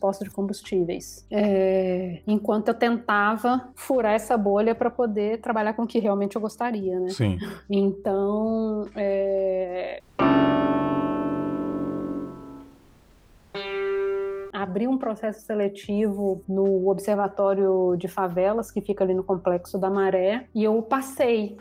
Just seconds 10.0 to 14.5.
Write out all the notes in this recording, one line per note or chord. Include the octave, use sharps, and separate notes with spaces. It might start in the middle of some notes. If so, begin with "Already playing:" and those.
F#1 C#2 D3 G3 A3 C4 D4
G3